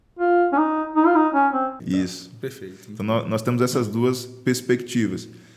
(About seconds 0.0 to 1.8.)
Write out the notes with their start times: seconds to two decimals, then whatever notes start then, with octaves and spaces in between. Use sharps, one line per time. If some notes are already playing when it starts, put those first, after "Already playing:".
0.19 F4
0.53 C#4
0.58 D#4
0.96 D#4
1.06 F4
1.15 D#4
1.34 C#4
1.53 C4